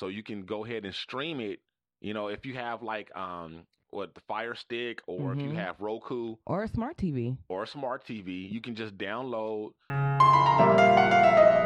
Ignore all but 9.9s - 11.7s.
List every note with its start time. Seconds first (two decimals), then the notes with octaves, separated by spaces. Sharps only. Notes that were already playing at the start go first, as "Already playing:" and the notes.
Already playing: C#3
10.20 C6
10.33 B5
10.46 A#5
10.58 A#2 G3 A#3 E5
10.78 F5
10.97 F#5
11.11 F5
11.23 E5
11.37 D#5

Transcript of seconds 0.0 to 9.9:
So you can go ahead and stream it. You know, if you have like um what the Fire Stick or if you Mhm. have Roku Or a smart TV. or a smart TV, you can just download